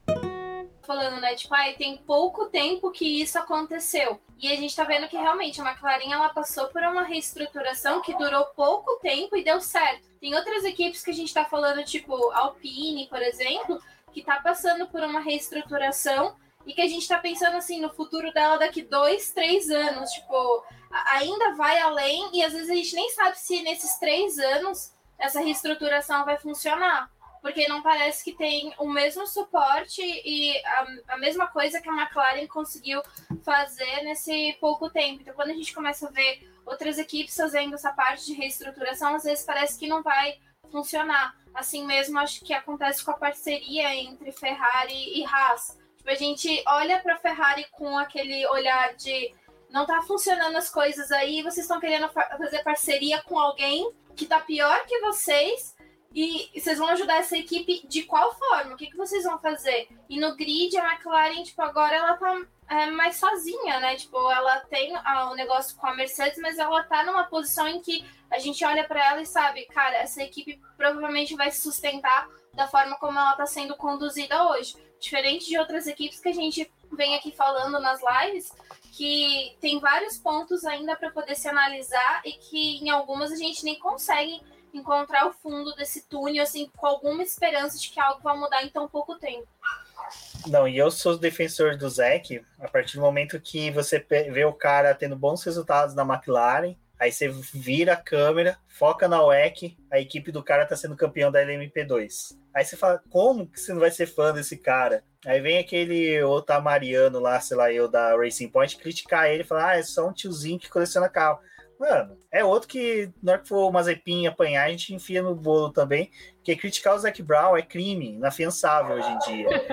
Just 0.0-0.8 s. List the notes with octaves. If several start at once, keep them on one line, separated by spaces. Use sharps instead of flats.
D#5
B4
F#4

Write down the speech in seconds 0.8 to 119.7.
falando, né? Tipo, ai, tem pouco tempo que isso aconteceu. E a gente tá vendo que realmente a McLaren ela passou por uma reestruturação que durou pouco tempo e deu certo. Tem outras equipes que a gente tá falando, tipo, Alpine, por exemplo, que tá passando por uma reestruturação e que a gente tá pensando assim no futuro dela daqui dois, três anos. Tipo, ainda vai além e às vezes a gente nem sabe se nesses três anos essa reestruturação vai funcionar. Porque não parece que tem o mesmo suporte e a, a mesma coisa que a McLaren conseguiu fazer nesse pouco tempo. Então, quando a gente começa a ver outras equipes fazendo essa parte de reestruturação, às vezes parece que não vai funcionar. Assim mesmo, acho que acontece com a parceria entre Ferrari e Haas. Tipo, a gente olha para a Ferrari com aquele olhar de não tá funcionando as coisas aí, vocês estão querendo fa- fazer parceria com alguém que tá pior que vocês e vocês vão ajudar essa equipe de qual forma? O que, que vocês vão fazer? E no grid, a McLaren, tipo, agora ela tá é, mais sozinha, né? Tipo, ela tem ah, o negócio com a Mercedes, mas ela tá numa posição em que a gente olha para ela e sabe, cara, essa equipe provavelmente vai se sustentar da forma como ela tá sendo conduzida hoje. Diferente de outras equipes que a gente vem aqui falando nas lives, que tem vários pontos ainda para poder se analisar e que em algumas a gente nem consegue encontrar o fundo desse túnel, assim, com alguma esperança de que algo vai mudar em tão pouco tempo. Não, e eu sou defensor do Zeke a partir do momento que você vê o cara tendo bons resultados na McLaren, aí você vira a câmera, foca na WEC, a equipe do cara tá sendo campeão da LMP2. Aí você fala, como que você não vai ser fã desse cara? Aí vem aquele otamariano lá, sei lá, eu da Racing Point, criticar ele e falar, ah, é só um tiozinho que coleciona carro. Mano, é outro que, na hora que for o Mazepin apanhar, a gente enfia no bolo também, porque criticar o Zac Brown é crime, inafiançável hoje em dia.